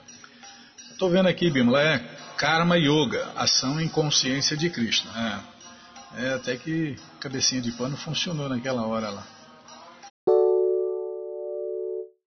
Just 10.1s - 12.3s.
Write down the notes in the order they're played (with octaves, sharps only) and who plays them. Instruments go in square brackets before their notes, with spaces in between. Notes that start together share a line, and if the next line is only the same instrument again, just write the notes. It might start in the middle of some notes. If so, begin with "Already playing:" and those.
[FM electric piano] F#4 A4 D5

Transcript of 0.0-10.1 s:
Estou vendo aqui, Bimla, é Karma Yoga, ação em consciência de Krishna. É, é até que cabecinha de pano funcionou naquela hora lá.